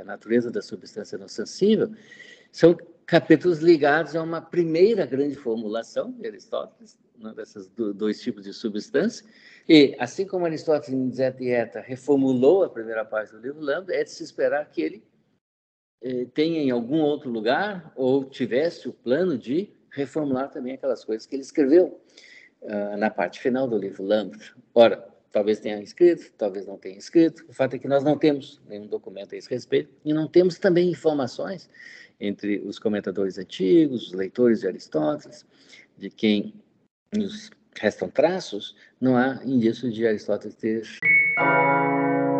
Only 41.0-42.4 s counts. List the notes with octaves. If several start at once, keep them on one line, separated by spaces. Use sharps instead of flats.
B6 C#7
C#3 E3 F5